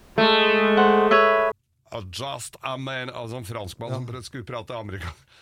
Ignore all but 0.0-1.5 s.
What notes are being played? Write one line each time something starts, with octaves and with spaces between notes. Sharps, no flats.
G#3 A3
C5 F#5
B4 C#5 E5